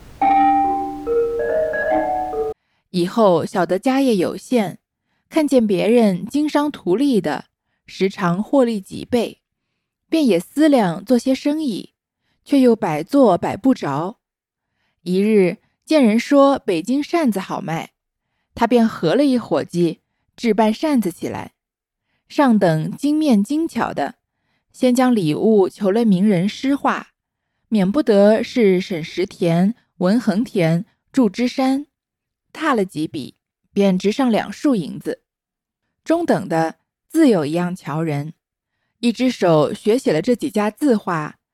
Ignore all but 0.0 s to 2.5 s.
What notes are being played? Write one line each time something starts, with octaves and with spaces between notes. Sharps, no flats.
D4 G5
F#4
A#4
D5
C5 D#5
D5
D#5
D#4 F#5
A4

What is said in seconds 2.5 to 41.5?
以后晓得家业有限，看见别人经商图利的，时常获利几倍，便也思量做些生意，却又摆做摆不着。一日见人说北京扇子好卖，他便合了一伙计，置办扇子起来。上等精面精巧的，先将礼物求了名人诗画，免不得是沈石田、文恒田、祝枝山，踏了几笔，便值上两数银子。中等的自有一样瞧人，一只手学写了这几家字画，